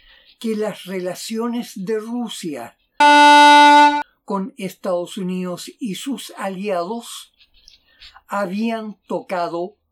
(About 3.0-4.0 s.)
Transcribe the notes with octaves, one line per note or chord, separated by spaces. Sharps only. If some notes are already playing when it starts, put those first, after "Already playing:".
Already playing: D4